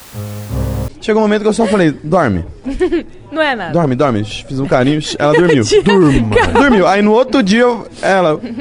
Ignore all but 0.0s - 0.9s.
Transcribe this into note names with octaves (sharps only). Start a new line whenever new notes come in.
G#2
C2 G#2